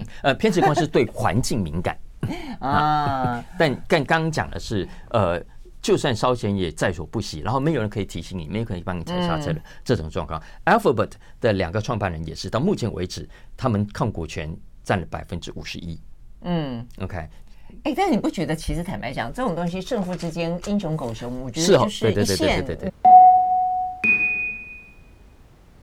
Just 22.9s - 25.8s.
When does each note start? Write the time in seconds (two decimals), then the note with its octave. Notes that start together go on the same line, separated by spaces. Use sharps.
23.05 F#5
24.04 D#7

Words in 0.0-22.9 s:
嗯、呃，偏执狂是对环境敏感啊，但但刚刚讲的是呃。就算烧钱也在所不惜，然后没有人可以提醒你，没有人可以帮你踩刹车的这种状况。Alphabet 的两个创办人也是，到目前为止，他们控股权 占了百分之五十一。嗯，OK，哎，但你不觉得其实坦白讲，这种东西胜负之间英雄狗熊，我觉得就是一线，